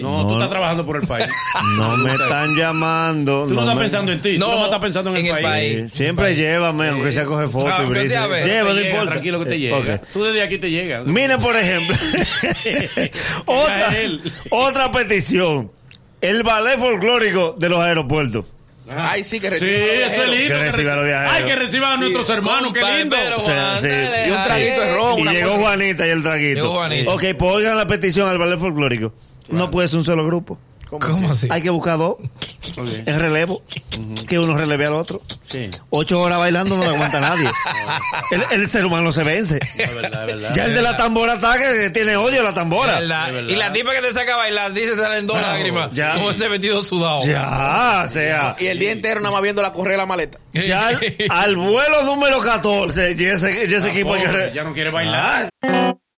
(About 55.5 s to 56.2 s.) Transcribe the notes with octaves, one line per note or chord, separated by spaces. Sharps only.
F#3 B3 C4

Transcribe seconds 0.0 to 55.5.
No, tú No. estás trabajando por el país. No me están llamando. Tú no, estás me- pensando en ti. No, no estás pensando en, en el país. Siempre llévame, aunque sea coge fotos. Aunque sea, a ver. Lleva, no importa. Tranquilo que te Eh, llega. Tú desde aquí te llega. Miren, por ejemplo, otra, otra petición. El ballet folclórico de los aeropuertos. Ay, sí, que Sí, recibe. eso es lindo. Que reciba a los viajeros. Ay, que reciban a nuestros hermanos, qué lindo. Juan, sí. Y un traguito de ron. Y llegó cosa. Juanita y el traguito. Llegó Juanita. Ok, pues oigan la petición al ballet folclórico. No puede ser un solo grupo. ¿Cómo así? Hay que buscar dos en relevo. Que uno releve al otro. Sí. Ocho horas bailando no le aguanta nadie. el, el ser humano se vence. Es verdad, es verdad. Ya el de la tambora está que tiene odio a la tambora. Y la tipa que te saca a bailar, dice, te salen dos lágrimas. ya. Con ese vestido sudado. Ya, o sea. Y el día entero nada más viendo la correa de la maleta. Ya al, al vuelo número 14, y ese, y ese equipo ya no quiere bailar.